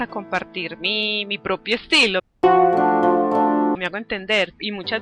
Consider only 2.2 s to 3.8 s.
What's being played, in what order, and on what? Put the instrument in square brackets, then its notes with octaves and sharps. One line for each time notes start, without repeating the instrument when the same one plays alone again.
[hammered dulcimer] F3 [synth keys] F#4
[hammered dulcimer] A3 D4
F3
A3 D4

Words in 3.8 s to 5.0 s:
me hago entender, y muchas